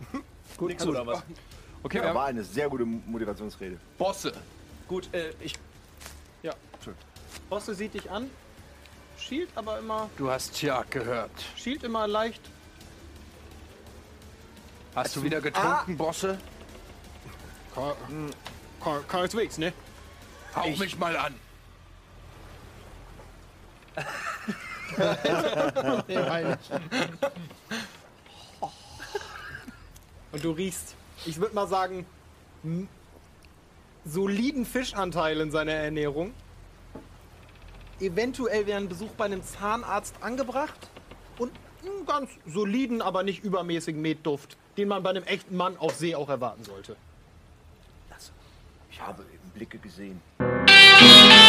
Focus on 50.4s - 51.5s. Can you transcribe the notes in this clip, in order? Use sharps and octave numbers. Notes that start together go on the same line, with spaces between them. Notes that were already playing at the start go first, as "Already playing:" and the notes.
Already playing: E2 B2 G3 C4
G4
E2 B2 G#3 G#4
A4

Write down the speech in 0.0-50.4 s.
Gut, Nix oder was? Okay, wir Ja, war eine sehr gute schielt aber immer, Du hast Tjag gehört. schielt immer leicht. Hast du wieder getrunken, Bosse? Ke- Keineswegs, ne? Hau mich mal an. Und du riechst, ich würde mal sagen, soliden Fischanteil in seiner Ernährung. Eventuell wäre ein Besuch bei einem Zahnarzt angebracht. Und einen ganz soliden, aber nicht übermäßigen Metduft, den man bei einem echten Mann auf See auch erwarten sollte. Ich habe eben Blicke gesehen,